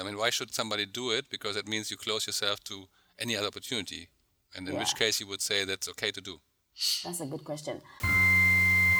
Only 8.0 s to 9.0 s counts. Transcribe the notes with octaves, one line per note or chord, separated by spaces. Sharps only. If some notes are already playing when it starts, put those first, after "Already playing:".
F#2 C6